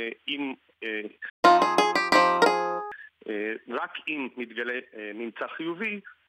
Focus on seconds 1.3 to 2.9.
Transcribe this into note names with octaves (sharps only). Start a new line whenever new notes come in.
F3 C4 D#4 F4
G#4
G#4
G4
F3 C4 D#4 G4
A#4
G#4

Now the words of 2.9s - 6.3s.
רק אם מתגלה ממצא חיובי,